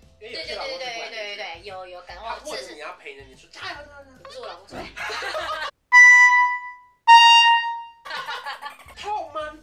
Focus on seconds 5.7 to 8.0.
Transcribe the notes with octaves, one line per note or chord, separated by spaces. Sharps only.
B5
A#5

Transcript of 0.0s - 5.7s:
对对对对对对对，有有感冒，或者是你要陪着你说加油加油，不是我老公嘴。